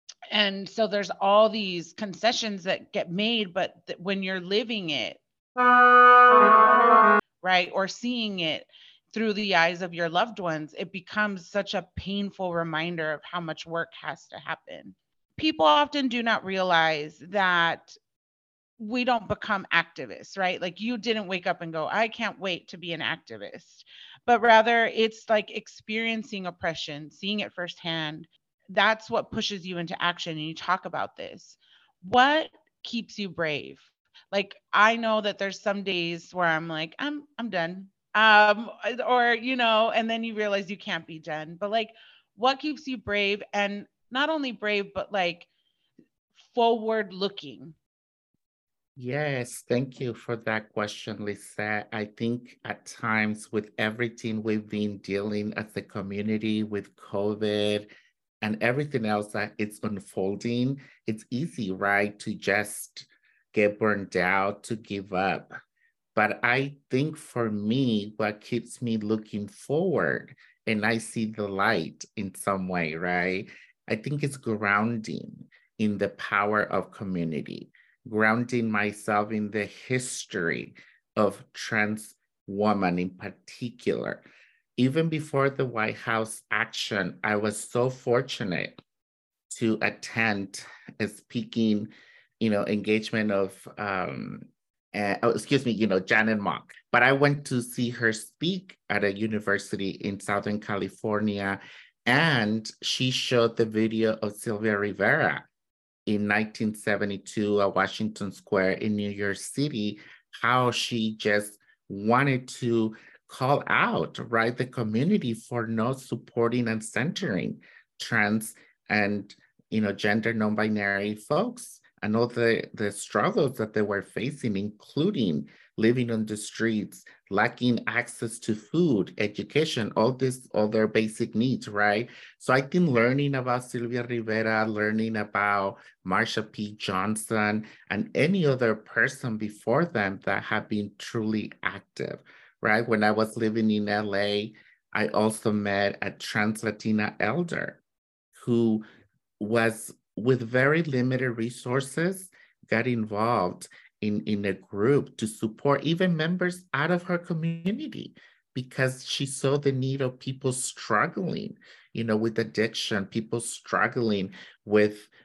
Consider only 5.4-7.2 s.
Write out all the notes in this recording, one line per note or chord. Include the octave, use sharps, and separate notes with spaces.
B3
A3
G#3
A3
B3
A#3
A3
G#3